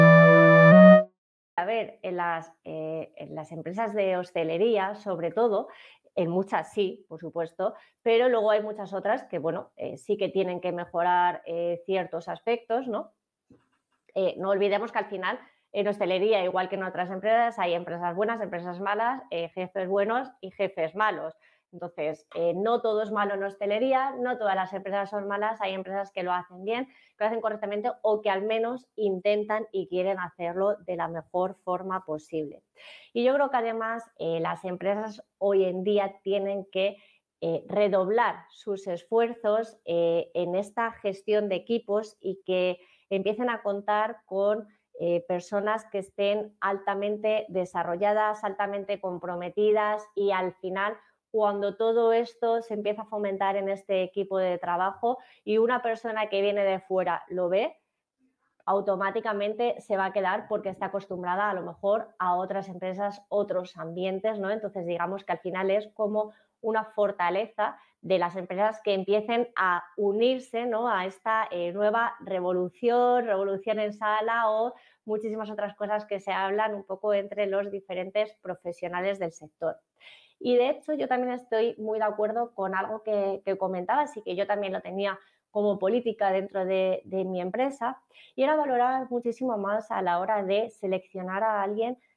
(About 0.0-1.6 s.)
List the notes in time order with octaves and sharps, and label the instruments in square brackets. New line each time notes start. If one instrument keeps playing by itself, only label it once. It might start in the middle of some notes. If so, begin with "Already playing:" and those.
Already playing: [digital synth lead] E3 [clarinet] D5
[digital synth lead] F#3 [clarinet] D#5